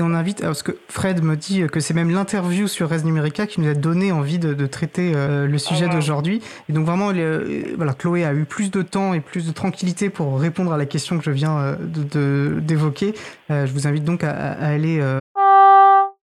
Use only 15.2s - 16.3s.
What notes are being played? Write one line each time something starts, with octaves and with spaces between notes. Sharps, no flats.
G4